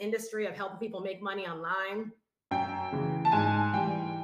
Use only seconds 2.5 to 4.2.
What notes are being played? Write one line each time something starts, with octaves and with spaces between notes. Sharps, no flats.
F#2 G5
C#3 E3
A5
G#2 G#5
E3 G3 G5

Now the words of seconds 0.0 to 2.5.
industry of helping people make money online,